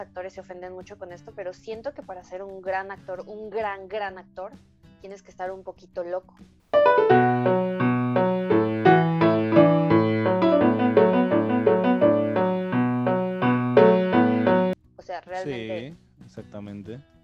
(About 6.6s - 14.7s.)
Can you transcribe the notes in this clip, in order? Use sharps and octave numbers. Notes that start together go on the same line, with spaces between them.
D5
B4
A4
B2 F#4
F#3
B2
F#3
A2 A4
E3 F#4
A2 E4
E4
E3 D4
A2
F#3
E4
D4
A2 B3
B3
F#3 A3
B3
A2 D4
B3
F#3 A3
B3
A2 D4
F#3
B2
F#3
B2 B3
F#3 A3
A2 B3
F#3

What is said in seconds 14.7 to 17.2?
O sea, realmente. Sí, exactamente.